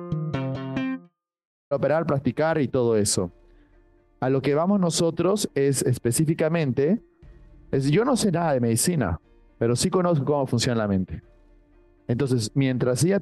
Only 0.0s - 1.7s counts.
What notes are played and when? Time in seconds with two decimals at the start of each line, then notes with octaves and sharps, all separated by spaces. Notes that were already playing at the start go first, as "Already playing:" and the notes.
Already playing: F3
0.12 D#3
0.33 C3
0.55 C3
0.76 C4